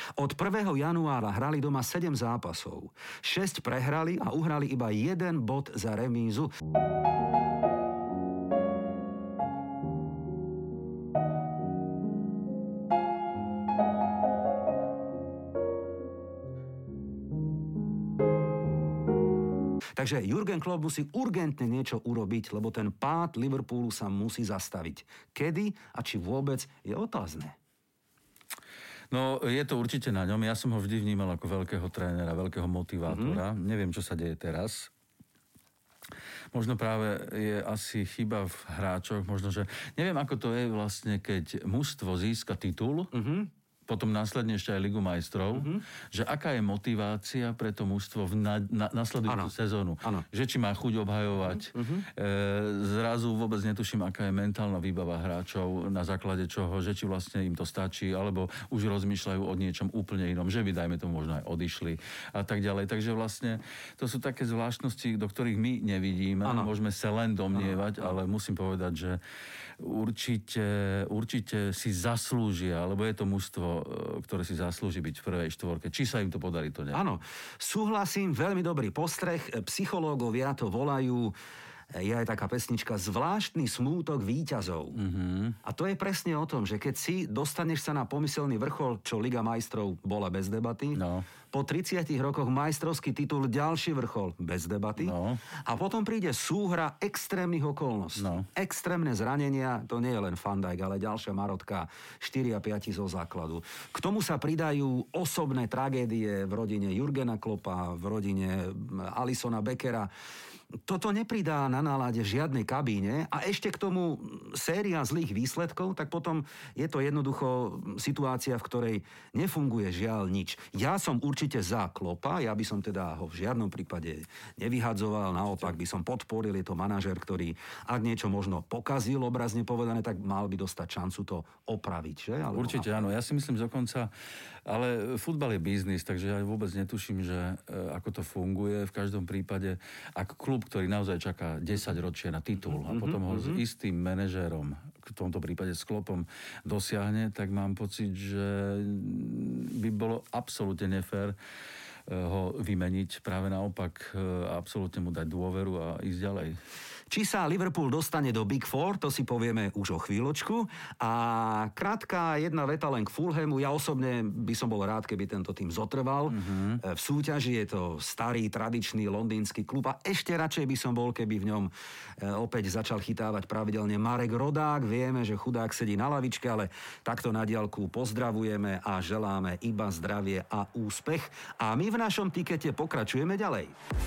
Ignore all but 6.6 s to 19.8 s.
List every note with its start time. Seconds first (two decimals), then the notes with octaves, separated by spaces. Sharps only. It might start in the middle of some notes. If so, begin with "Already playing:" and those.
Already playing: D#2 D#3
6.75 F#3 D#5 F#5
7.04 F5 G#5
7.19 A#3
7.33 F5 G#5
7.63 F3 D#5 F#5
8.07 F#2
8.51 G#3 C#5 F5
8.95 C4
9.39 C#3 F5 G#5
9.83 D#2
10.27 F#3
10.71 A#3
11.15 D#3 D#5 F#5
11.59 F#2
12.03 G#3
12.47 C4
12.90 F3 F5 G#5
13.34 G#2
13.68 G#5
13.78 G#3 D#5 F#5
14.01 F5 G#5
14.23 C4 D#5 F#5
14.45 C#5 F5
14.67 C#3 C5 D#5
15.11 F2
15.55 F3 A#4 C#5
15.99 C4
16.43 C3
16.87 C#2
17.31 D#3
17.75 G#3
18.19 D#3 G#4 C5
18.64 D#2
19.07 G#3 F#4 A#4
19.52 C#4